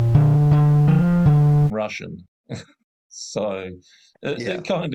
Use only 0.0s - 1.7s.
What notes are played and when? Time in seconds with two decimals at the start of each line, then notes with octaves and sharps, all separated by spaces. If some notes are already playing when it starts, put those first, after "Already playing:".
Already playing: A#2
0.14 D3
0.51 D3
0.88 F3
1.25 D3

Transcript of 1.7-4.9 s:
Russian. so it, yeah. it kind